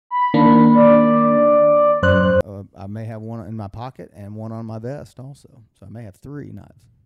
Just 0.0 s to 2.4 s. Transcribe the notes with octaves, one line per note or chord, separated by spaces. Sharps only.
B5
D#3 A#3 D4
D5
F#2 C5 F#6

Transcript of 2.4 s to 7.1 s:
Uh, I may have one in my pocket and one on my vest also. So I may have three knives.